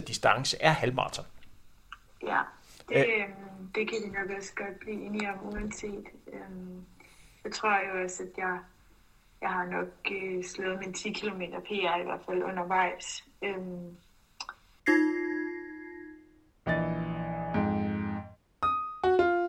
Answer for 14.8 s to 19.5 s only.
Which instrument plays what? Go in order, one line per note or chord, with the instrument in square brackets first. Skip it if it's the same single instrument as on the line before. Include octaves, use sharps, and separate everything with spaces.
[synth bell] D#4 F4 G#6 A#6 C7
[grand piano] A#1 E3 D#5 A6
F2 G#2
D#6
F#4
F4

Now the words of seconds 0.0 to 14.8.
distance er halvmarathon. Ja, det, øh, det kan vi nok også godt blive enige om, uanset. Øhm, jeg tror jo også, at jeg, jeg har nok øh, slået min 10 km PR i hvert fald undervejs. Øhm,